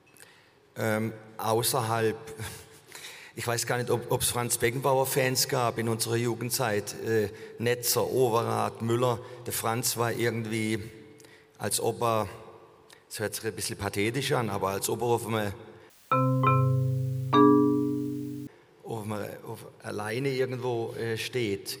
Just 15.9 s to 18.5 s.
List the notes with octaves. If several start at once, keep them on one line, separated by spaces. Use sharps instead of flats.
C3 C4
G#2 C3
B3 D4 G#4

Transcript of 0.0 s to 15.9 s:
ähm, außerhalb, ich weiß gar nicht, ob es Franz Beckenbauer-Fans gab in unserer Jugendzeit, äh, Netzer, Overath, Müller. Der Franz war irgendwie, als ob er, das hört sich ein bisschen pathetisch an, aber als ob er auf einem